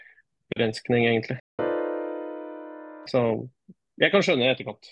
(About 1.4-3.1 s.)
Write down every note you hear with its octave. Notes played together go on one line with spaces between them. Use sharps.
D#4 F4 A4 B4 C5 D5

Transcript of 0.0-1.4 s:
renskning, egentlig.